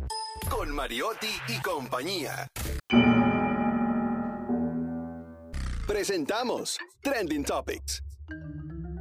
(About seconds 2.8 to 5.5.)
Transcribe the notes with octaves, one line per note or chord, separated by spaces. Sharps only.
E1 B1 A#2 D7 F#7
E2